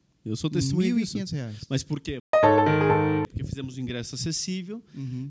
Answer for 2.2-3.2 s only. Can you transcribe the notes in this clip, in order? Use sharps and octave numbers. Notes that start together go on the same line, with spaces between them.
D#5
G#2 A4 C#5
A4
D#3
G#4
G#2 A4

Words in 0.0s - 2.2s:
Eu sou testemunha disso. 1.500 reais. Mas por quê?